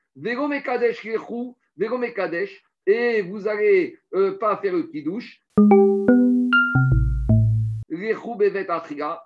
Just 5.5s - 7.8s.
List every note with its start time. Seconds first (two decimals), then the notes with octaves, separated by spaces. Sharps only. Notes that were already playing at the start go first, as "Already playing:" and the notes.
5.58 G#3
5.71 G4
6.08 B3
6.53 F6
6.75 C3
6.92 A1
7.29 A2